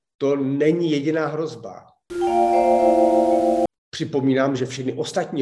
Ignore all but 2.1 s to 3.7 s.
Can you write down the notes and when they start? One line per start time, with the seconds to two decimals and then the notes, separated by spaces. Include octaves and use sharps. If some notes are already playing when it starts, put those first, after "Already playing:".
Already playing: F4
2.21 G5
2.27 A#3 D5 F5
2.48 D5
2.53 A#3 C5 E5
2.79 E4 C5 E5
3.05 A#3
3.31 A#3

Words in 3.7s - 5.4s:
Připomínám, že všechny ostatní